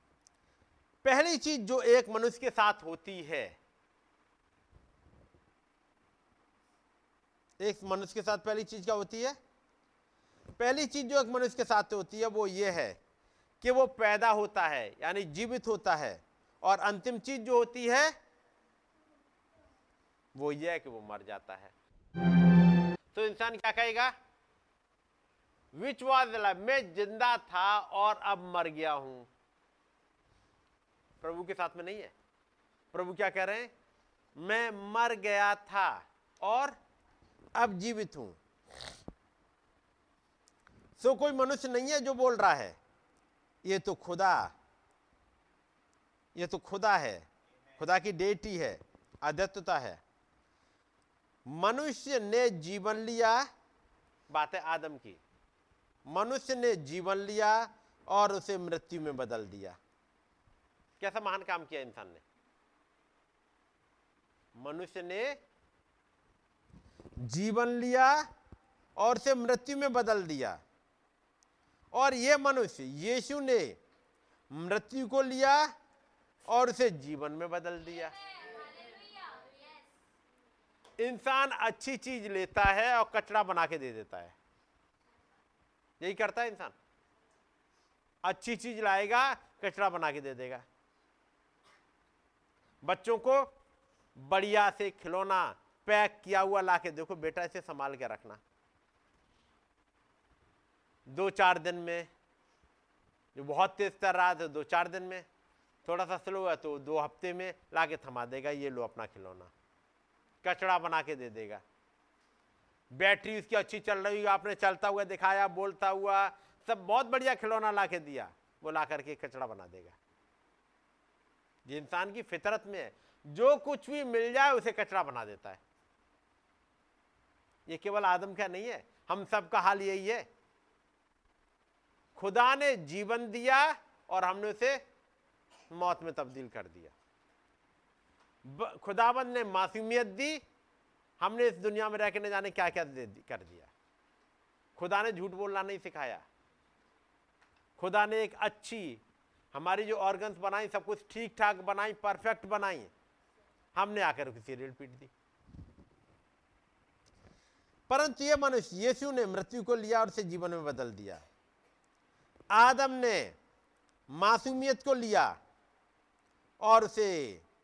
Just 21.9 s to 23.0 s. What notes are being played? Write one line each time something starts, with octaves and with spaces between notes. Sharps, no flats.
E2 C3 F3 G5
A5